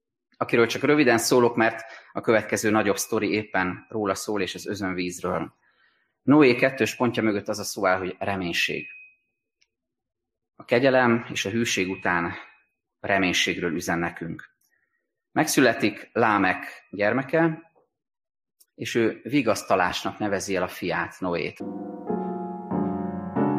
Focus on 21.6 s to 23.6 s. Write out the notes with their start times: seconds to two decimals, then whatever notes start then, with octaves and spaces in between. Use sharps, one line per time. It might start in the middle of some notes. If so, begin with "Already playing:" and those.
Already playing: G#2 F#3 B3 D4 F4
22.07 F#3 A3 F4 G#4
22.71 F#2 D3 F3 G#3
23.36 C#3 G#3 D4 F#4 A4